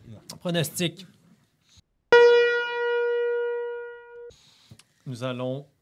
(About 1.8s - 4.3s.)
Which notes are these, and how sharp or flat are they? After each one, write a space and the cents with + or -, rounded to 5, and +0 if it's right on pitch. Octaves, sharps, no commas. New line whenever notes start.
A#4 +40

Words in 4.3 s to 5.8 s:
Nous allons